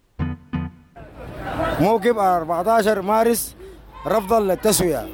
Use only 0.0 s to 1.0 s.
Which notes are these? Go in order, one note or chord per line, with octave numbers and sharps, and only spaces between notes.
E2 D3 F3 B3
E2 D3 F3 B3